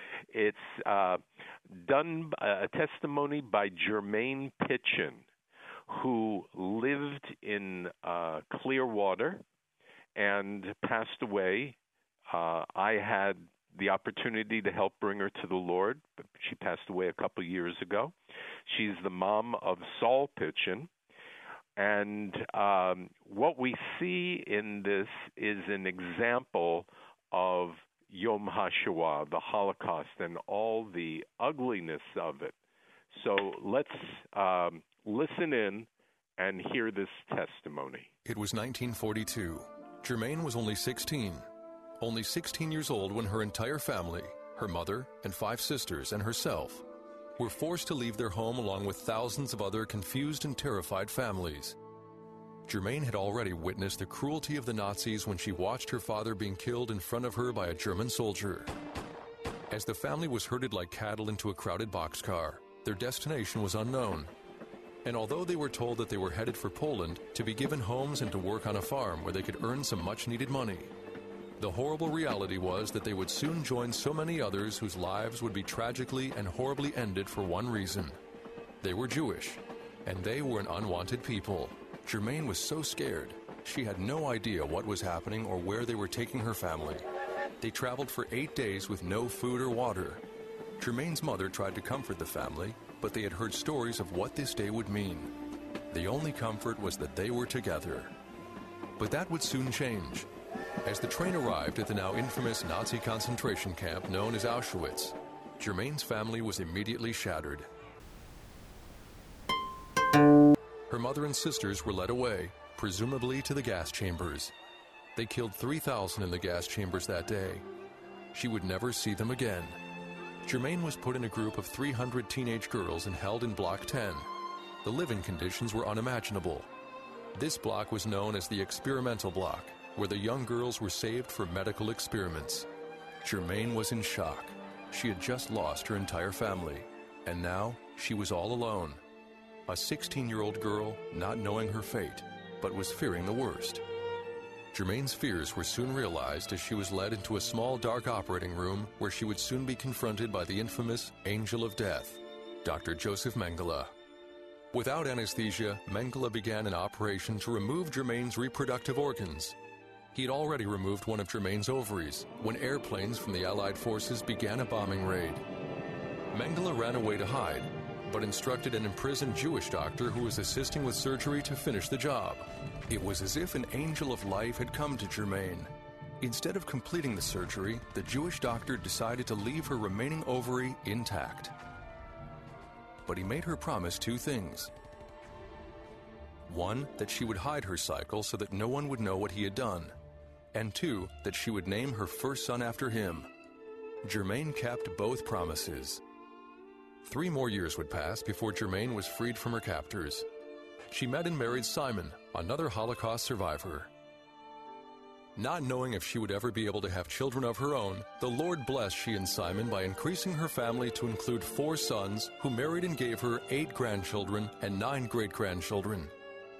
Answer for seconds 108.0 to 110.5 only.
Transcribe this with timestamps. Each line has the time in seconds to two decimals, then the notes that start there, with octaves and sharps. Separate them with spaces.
109.49 C6
109.97 C5
110.13 D3